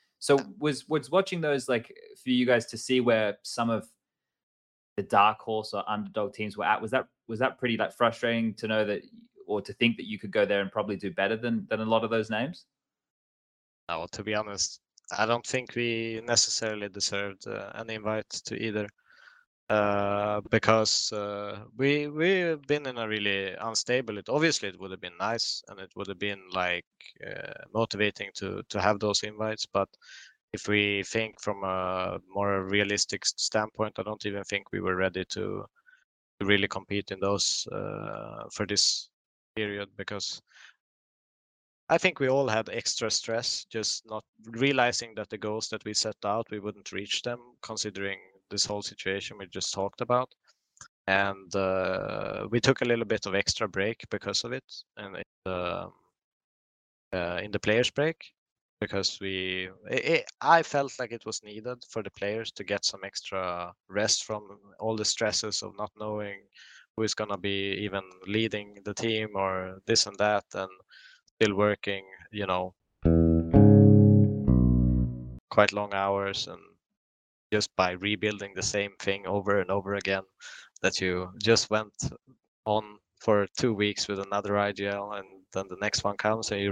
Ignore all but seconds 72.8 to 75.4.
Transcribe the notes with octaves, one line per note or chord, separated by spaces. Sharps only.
E2
G#2 C#3
B1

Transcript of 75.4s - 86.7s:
quite long hours and just by rebuilding the same thing over and over again that you just went on for two weeks with another IGL and then the next one comes and you